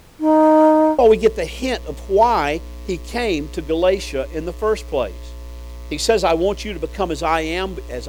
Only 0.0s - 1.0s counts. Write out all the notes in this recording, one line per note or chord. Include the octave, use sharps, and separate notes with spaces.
D#4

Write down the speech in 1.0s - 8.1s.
all, we get the hint of why he came to Galatia in the first place. He says, I want you to become as I am, as